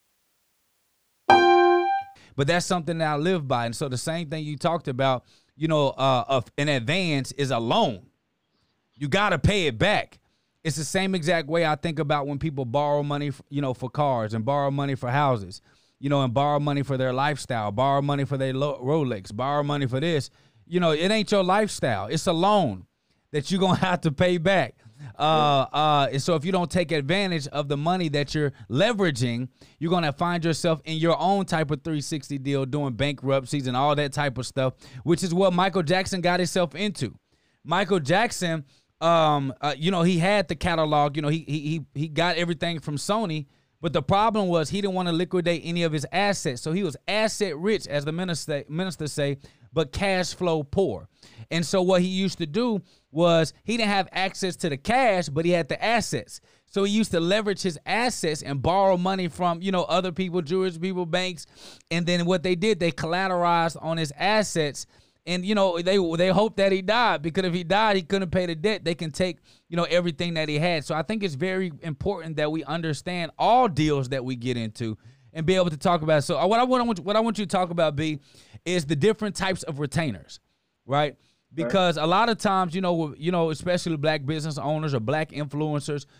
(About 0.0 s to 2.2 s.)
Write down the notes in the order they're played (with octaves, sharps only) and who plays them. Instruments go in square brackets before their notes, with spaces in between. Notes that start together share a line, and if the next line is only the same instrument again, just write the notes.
[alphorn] F4 [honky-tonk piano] G5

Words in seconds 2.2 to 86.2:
but that's something that I live by. And so the same thing you talked about, you know, uh, of an advance is a loan. You got to pay it back. It's the same exact way I think about when people borrow money, you know, for cars and borrow money for houses you know, and borrow money for their lifestyle, borrow money for their Rolex, borrow money for this. You know, it ain't your lifestyle. It's a loan that you're gonna have to pay back. Uh, uh, and so if you don't take advantage of the money that you're leveraging, you're gonna find yourself in your own type of 360 deal, doing bankruptcies and all that type of stuff, which is what Michael Jackson got himself into. Michael Jackson, um, uh, you know, he had the catalog. You know, he he he got everything from Sony but the problem was he didn't want to liquidate any of his assets. So he was asset rich, as the minister ministers say, but cash flow poor. And so what he used to do was he didn't have access to the cash, but he had the assets. So he used to leverage his assets and borrow money from, you know, other people, Jewish people, banks. And then what they did, they collateralized on his assets and you know they they hope that he died because if he died he couldn't pay the debt. They can take you know everything that he had. So i think it's very important that we understand all deals that we get into and be able to talk about it. so what i want what i want you to talk about b is the different types of retainers right because right. a lot of times you know you know especially black business owners or black influencers